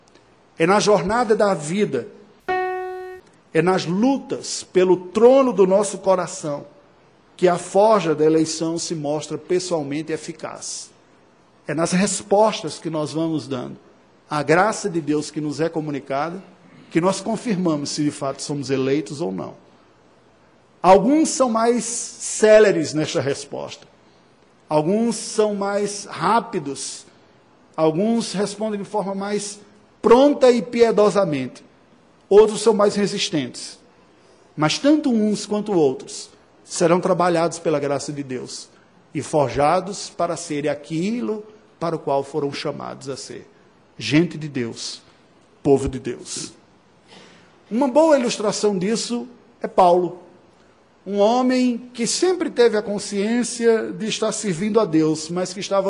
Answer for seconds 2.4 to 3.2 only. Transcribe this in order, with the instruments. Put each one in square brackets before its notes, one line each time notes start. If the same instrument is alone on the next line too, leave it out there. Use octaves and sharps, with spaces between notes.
[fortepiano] F#4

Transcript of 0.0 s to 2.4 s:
É na jornada da vida,